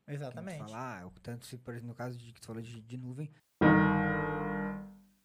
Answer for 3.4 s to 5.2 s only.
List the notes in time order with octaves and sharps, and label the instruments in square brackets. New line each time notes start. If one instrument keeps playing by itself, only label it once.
[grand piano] G1 D#3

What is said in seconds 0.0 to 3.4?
Exatamente. Falar, ah, tanto se, por exemplo, no caso de que tu falou de, de nuvem,